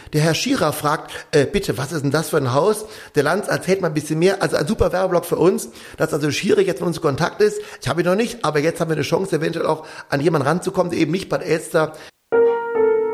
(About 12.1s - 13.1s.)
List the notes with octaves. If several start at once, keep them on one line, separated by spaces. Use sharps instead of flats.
A#4
A4